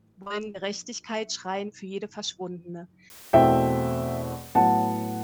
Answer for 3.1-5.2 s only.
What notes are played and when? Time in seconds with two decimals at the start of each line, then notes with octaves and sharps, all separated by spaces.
3.33 E2 B2 A3 C4 E5 G5
4.55 A2 F#3 B3 F#5 A5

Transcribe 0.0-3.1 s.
wollen Gerechtigkeit schreien für jede Verschwundene.